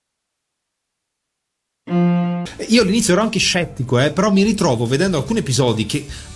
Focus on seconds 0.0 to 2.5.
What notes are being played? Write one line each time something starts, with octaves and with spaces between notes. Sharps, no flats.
F3